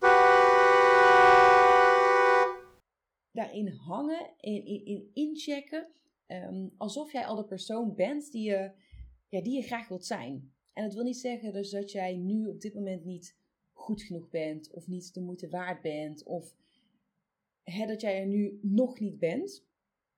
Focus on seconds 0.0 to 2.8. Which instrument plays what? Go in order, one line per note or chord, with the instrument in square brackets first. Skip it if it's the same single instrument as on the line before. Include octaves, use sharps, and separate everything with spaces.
[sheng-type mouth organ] F#4 G4 B4 F#5